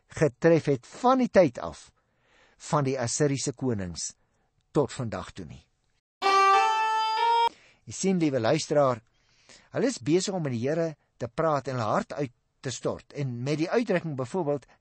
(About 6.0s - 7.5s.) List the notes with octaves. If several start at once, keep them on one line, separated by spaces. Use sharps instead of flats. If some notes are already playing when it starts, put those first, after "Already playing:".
G4
A4
A#4